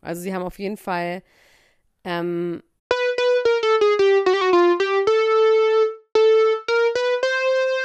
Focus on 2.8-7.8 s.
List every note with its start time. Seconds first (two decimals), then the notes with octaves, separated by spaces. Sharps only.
2.91 B4
3.18 B4
3.45 A#4
3.63 A4
3.81 G#4
3.99 G4
4.26 F#4
4.33 G4
4.41 F#4
4.53 F4
4.80 G4
5.07 A4
6.15 A4
6.68 A#4
6.95 B4
7.23 C5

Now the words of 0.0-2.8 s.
Also sie haben auf jeden Fall ähm,